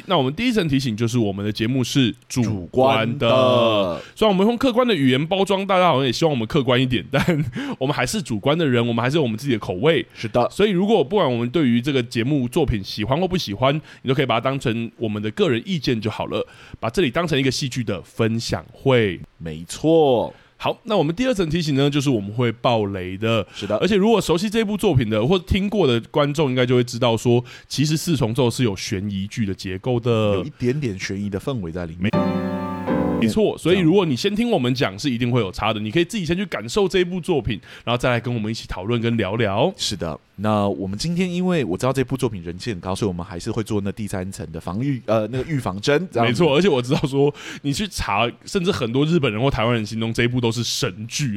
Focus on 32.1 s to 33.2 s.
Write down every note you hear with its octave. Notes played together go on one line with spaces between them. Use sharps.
G2 F#3 C4 D5
E2 D3 F#3 B3 C5